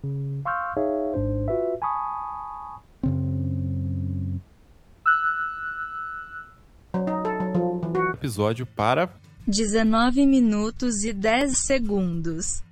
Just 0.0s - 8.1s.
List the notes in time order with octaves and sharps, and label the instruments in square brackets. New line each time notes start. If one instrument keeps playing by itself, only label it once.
[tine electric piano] C#3
F5 C6 C#6 E6 F6 G6
D#4 G#4 C#5 E5 F5
G#1 G#2 D4 C5
F4 F#4 B4 E5
G#5 A5 B5 C#6 D#6
[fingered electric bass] F#2 C#3 C4
[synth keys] E6 F#6
[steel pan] F#3
D#4
A4
F#3
F3
E3
F#4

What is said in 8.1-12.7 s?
episódio para 19 minutos e 10 segundos.